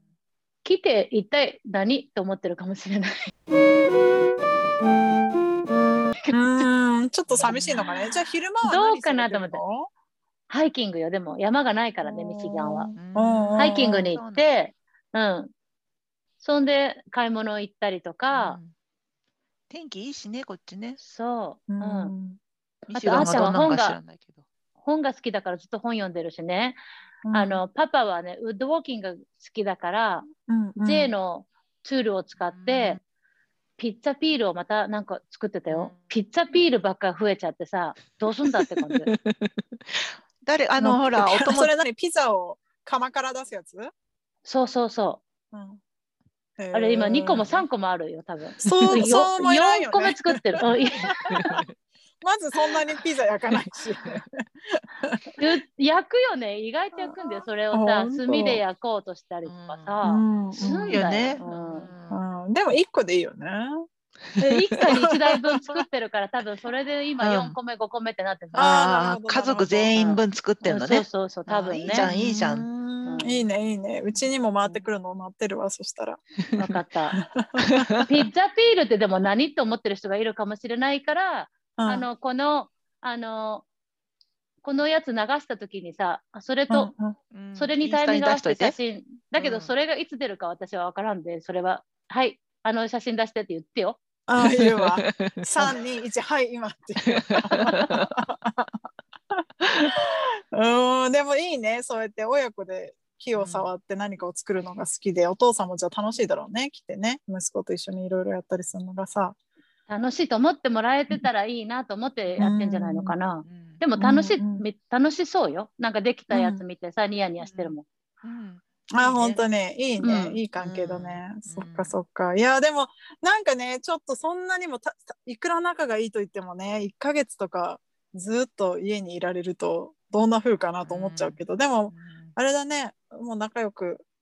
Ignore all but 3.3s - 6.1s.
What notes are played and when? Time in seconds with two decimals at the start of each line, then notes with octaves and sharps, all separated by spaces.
3.50 D#4 C#5
3.90 F#4 B4
4.40 D5
4.80 A3 G5
5.32 F4
5.68 A#3 D5